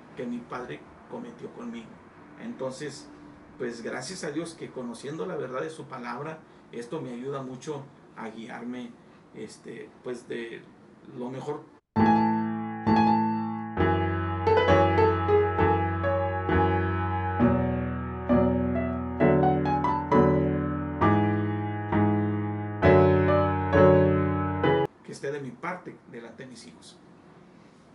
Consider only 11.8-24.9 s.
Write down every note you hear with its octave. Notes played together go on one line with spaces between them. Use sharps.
A2 E3 A5
G#5
A5
A2 E3 A5
G#5
A5
F#2 E3
A4
B4
F#2 E3 C#5
A4
G#4
F#2 E3 A4
C#5
F#2 E3
E2 B2 F#3
E2 B2 F#3 D5
E5
E2 D3 F#3 E5
F#5
G#5
B5
A5
E2 D3 F#3 B5
G#2 E3 D6
G#2 E3
F#2 D3 F#3 E5
D5
F#2 D3 F#3 C#5
C#3 E3 B4